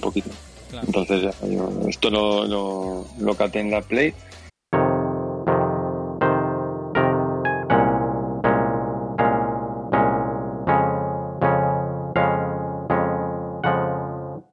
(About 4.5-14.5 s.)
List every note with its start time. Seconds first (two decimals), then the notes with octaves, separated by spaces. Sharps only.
4.73 F2 C3 D#3 C#5
5.47 F2 C3 D#3
6.21 F2 C3 D#3 C5
6.95 F2 C3 D#3 A#4
7.45 G#5
7.70 C2 A#2 G#3 C#4 F#5
8.44 C2 A#2 G#3 C#4
9.18 C2 A#2 G#3 C#4 F5
9.92 C2 A#2 G#3 C#4
10.67 F2 C#3 G#3 C#4
11.42 F2 C#3 G#3 C#4
12.16 F2 C#3 G#3 C#4 F5
12.90 F2 C#3 G#3 C#4
13.64 F2 C#3 F3 G#3 F#5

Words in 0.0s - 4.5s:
poquito. Claro. Entonces ya, yo esto lo, lo, lo caté en la Play,